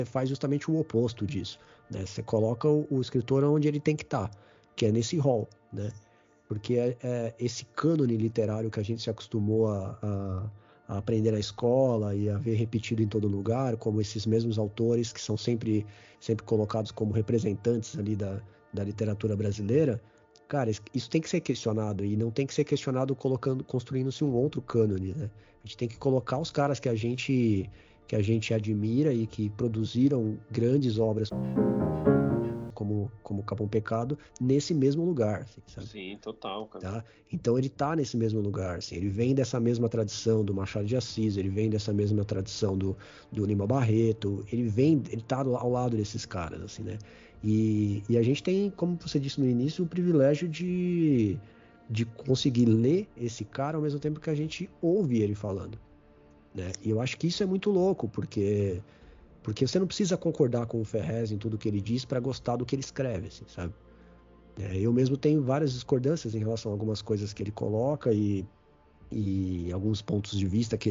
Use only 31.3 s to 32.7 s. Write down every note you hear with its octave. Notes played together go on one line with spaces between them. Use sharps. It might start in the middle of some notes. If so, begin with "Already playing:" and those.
C2
A#2 G#3 C4
D#2
C#3 G#3 C#4 G#4
A#2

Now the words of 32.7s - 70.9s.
como como Capão Pecado nesse mesmo lugar, assim, sabe? Sim, total, cara. Tá? Então ele tá nesse mesmo lugar, assim, ele vem dessa mesma tradição do Machado de Assis, ele vem dessa mesma tradição do, do Lima Barreto, ele vem, ele tá ao lado desses caras, assim, né? E, e a gente tem, como você disse no início, o privilégio de de conseguir ler esse cara ao mesmo tempo que a gente ouve ele falando. Né? E eu acho que isso é muito louco, porque porque você não precisa concordar com o Ferrez em tudo que ele diz para gostar do que ele escreve, assim, sabe? É, eu mesmo tenho várias discordâncias em relação a algumas coisas que ele coloca e, e alguns pontos de vista que